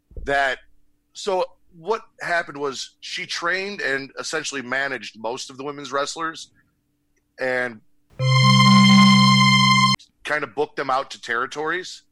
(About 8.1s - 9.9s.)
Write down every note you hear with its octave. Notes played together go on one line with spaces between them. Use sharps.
C3 C6
G3
G3
G3
C3